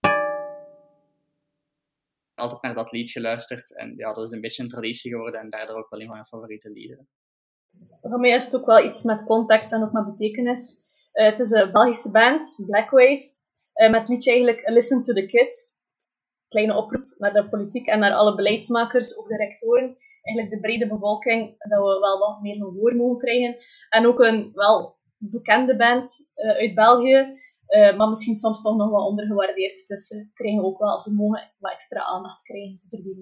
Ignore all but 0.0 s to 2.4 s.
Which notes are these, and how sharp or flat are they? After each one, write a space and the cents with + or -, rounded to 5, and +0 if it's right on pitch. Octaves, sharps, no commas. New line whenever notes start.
D5 +0 G#5 +0